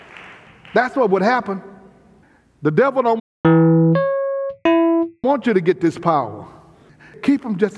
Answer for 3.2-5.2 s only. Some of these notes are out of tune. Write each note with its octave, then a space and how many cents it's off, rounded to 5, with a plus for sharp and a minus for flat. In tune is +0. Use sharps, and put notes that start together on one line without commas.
E3 -10
C#5 -20
E4 +15